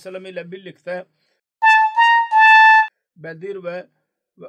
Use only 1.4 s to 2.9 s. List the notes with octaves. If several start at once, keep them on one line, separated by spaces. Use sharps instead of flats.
A5
A#5
A5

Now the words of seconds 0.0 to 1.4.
sellem ile birlikte